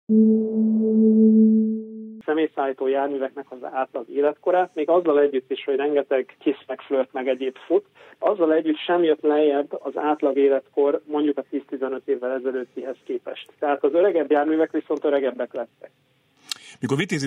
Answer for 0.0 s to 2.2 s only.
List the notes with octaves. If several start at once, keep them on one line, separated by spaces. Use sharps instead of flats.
A3